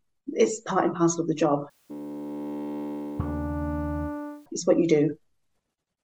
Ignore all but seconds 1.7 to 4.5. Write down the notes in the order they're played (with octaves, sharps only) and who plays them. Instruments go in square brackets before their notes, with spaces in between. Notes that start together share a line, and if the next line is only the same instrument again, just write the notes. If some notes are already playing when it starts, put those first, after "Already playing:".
[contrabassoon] D2
[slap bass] D#2 C#3 A#3 [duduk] D4